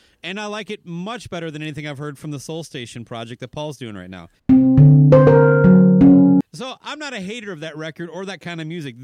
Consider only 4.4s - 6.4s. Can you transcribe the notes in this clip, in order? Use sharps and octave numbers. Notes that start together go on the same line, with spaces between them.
C4
D3
C5
A#4
F#3
C#4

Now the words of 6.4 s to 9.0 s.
So I'm not a hater of that record or that kind of music.